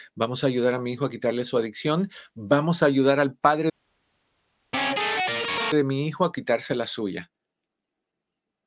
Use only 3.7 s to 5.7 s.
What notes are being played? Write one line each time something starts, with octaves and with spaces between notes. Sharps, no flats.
C3 C#4
A3 G#4
F#4
A#4 D5
A#4 C#5
A3 A#4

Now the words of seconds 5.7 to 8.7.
de mi hijo a quitarse la suya.